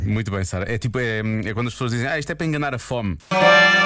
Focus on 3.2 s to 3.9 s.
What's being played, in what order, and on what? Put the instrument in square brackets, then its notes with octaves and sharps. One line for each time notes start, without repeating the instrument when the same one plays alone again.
[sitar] F#3
[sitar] F3 G3 [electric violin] D5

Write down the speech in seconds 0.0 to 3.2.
Muito bem, Sara. É tipo, é, é quando as pessoas dizem, ah, isto é para enganar a fome.